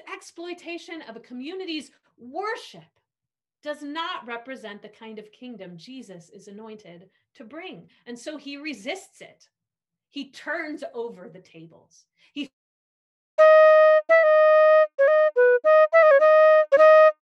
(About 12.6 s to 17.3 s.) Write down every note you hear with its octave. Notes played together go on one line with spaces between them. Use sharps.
D#5
E5
D#5
C#5
D#5
B4
D#5
E5
D#5
C#5
D#5
C#5
D#5